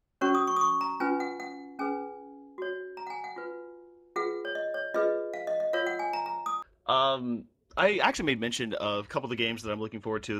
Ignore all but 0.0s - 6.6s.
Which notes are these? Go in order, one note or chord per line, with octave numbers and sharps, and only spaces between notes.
C#4 F#4 A#4 C#5 C#6
D#6
C#6
D#6
C#6
A#5
C#4 F4 B4 G#5
F#5
F#5
C#4 G#4 B4 G#5
F#4 C#5
A#5
F#5
G#5
F#5
F4 B4
F4 G#4 B4 F#5
C#5
D#5
C#5
F4 G#4 B4 D#5
F5
D#5
D#5
F4 A#4 C#5 F5
F#5
G#5
A#5
A#5
D#6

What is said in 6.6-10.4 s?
Um, I actually made mention of a couple of the games that I'm looking forward to